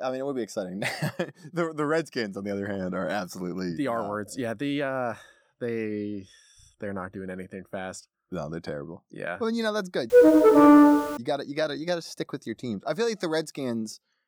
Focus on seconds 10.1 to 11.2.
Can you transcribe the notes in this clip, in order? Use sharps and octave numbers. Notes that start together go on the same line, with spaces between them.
B4
D#4
D#4
A4
D4